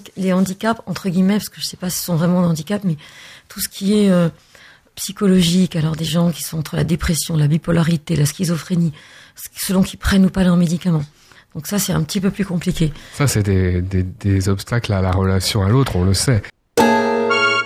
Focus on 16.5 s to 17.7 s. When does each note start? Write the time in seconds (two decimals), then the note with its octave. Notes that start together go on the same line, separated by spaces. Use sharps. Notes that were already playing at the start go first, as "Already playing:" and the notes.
16.77 A2 A#3 G#4 A5
17.30 C#6 F6